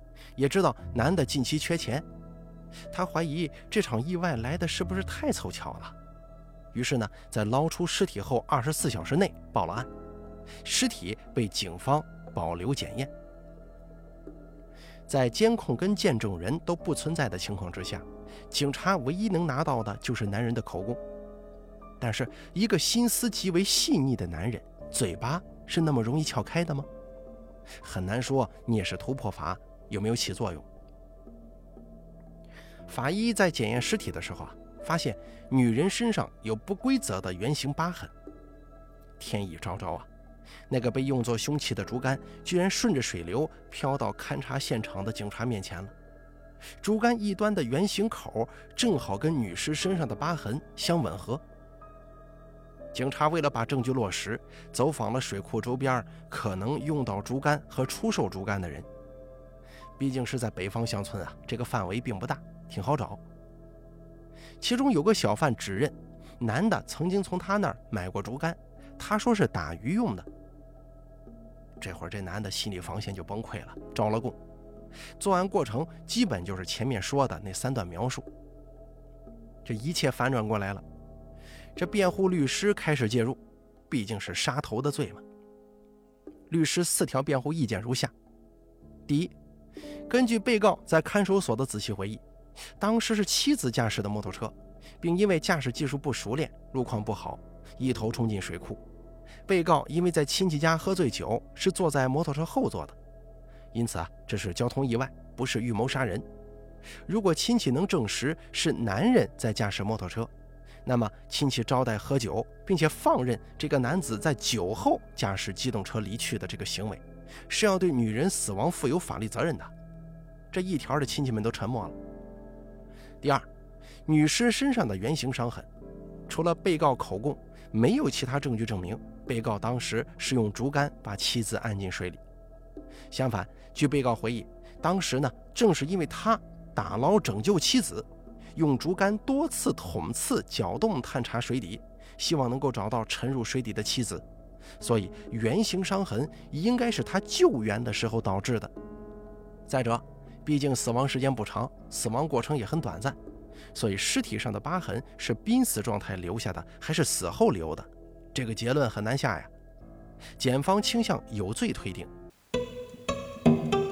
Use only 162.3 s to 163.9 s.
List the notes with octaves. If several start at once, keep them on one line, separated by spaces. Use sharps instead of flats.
B4
C#5
D#2
G4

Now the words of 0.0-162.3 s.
也知道男的近期缺钱。他怀疑这场意外来的是不是太凑巧了？于是呢，在捞出尸体后二十四小时内报了案，尸体被警方保留检验。在监控跟见证人都不存在的情况之下。警察唯一能拿到的就是男人的口供，但是一个心思极为细腻的男人，嘴巴是那么容易撬开的吗？很难说。聂氏突破法有没有起作用？法医在检验尸体的时候啊，发现女人身上有不规则的圆形疤痕。天意昭昭啊，那个被用作凶器的竹竿居然顺着水流飘到勘察现场的警察面前了。竹竿一端的圆形口正好跟女尸身上的疤痕相吻合。警察为了把证据落实，走访了水库周边可能用到竹竿和出售竹竿的人。毕竟是在北方乡村啊，这个范围并不大，挺好找。其中有个小贩指认，男的曾经从他那儿买过竹竿，他说是打鱼用的。这会儿这男的心理防线就崩溃了，招了供。作案过程基本就是前面说的那三段描述。这一切反转过来了，这辩护律师开始介入，毕竟是杀头的罪嘛。律师四条辩护意见如下：第一，根据被告在看守所的仔细回忆，当时是妻子驾驶的摩托车，并因为驾驶技术不熟练，路况不好，一头冲进水库。被告因为在亲戚家喝醉酒，是坐在摩托车后座的。因此啊，这是交通意外，不是预谋杀人。如果亲戚能证实是男人在驾驶摩托车，那么亲戚招待喝酒，并且放任这个男子在酒后驾驶机动车离去的这个行为，是要对女人死亡负有法律责任的。这一条的亲戚们都沉默了。第二，女尸身上的圆形伤痕，除了被告口供，没有其他证据证明被告当时是用竹竿把妻子按进水里。相反，据被告回忆，当时呢，正是因为他打捞拯救妻子，用竹竿多次捅刺、搅动、探查水底，希望能够找到沉入水底的妻子，所以圆形伤痕应该是他救援的时候导致的。再者，毕竟死亡时间不长，死亡过程也很短暂，所以尸体上的疤痕是濒死状态留下的，还是死后留的？这个结论很难下呀。检方倾向有罪推定。